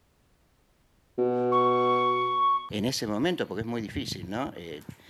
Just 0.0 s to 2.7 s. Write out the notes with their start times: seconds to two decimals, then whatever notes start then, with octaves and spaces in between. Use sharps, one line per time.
1.18 B2
1.52 C#6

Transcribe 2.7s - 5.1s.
en ese momento, porque es muy difícil, ¿no? Eh,